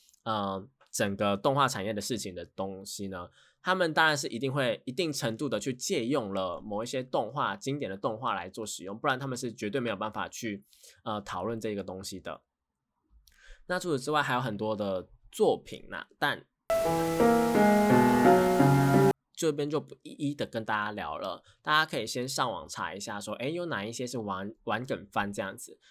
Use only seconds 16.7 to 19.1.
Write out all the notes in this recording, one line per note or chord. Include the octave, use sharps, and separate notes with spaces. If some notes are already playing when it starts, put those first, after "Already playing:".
Already playing: E5
E3
A#3
G#3
B2
F#3 F5
C#3
G3